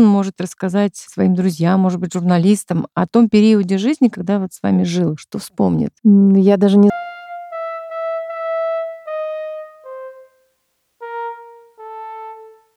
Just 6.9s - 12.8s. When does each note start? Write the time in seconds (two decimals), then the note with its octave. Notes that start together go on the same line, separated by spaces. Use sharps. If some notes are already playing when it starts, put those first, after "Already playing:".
Already playing: F5
7.52 E5
7.91 E5
8.29 E5
9.07 D#5
9.84 C5
11.01 A#4
11.79 A4